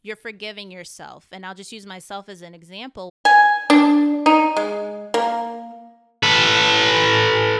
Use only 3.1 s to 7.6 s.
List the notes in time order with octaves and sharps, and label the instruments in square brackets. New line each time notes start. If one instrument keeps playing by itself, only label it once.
[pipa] G#5
D4
D#4
G#3
A#3
[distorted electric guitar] A4 B4